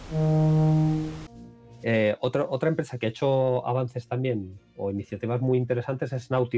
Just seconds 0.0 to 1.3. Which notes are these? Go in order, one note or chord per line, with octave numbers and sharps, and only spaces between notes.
D#3